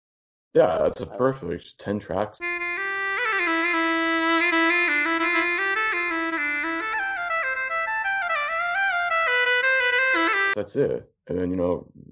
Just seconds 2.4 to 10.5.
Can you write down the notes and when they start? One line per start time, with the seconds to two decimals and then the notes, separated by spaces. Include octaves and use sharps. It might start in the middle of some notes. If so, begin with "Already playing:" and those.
2.42 F4
2.59 F4
2.77 G4
3.18 B4
3.25 A4
3.32 G4
3.39 F4
3.47 E4
3.65 F4
3.74 E4
4.41 F4
4.52 E4
4.70 F4
4.88 D4
5.06 E4
5.19 E4
5.23 F4
5.34 E4
5.41 F4
5.59 G4
5.76 A4
5.93 F4
6.11 E4
6.32 E4
6.38 D4
6.64 E4
6.81 A4
6.94 A5
7.00 G5
7.17 F5
7.30 E5
7.43 C5
7.56 C5
7.70 E5
7.87 A5
8.05 G5
8.22 F5
8.29 E5
8.36 D5
8.49 E5
8.62 F5
8.75 G5
8.93 F5
9.11 E5
9.28 B4
9.46 B4
9.63 C5
9.81 B4
9.92 B4
9.99 C5
10.16 E4
10.28 A4
10.33 G4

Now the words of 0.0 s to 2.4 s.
Yeah, that's a perfect 10 tracks.